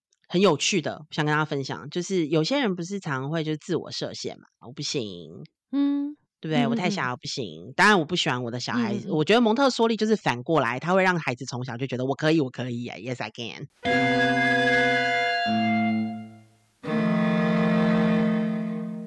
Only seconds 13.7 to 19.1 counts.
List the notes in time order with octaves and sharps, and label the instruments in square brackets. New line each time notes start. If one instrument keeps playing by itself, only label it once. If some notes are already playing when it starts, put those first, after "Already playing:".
[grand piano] C3 B3 [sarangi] B4 [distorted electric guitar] F5 [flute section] G#6
[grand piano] A2
[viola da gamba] D#3 F3 A3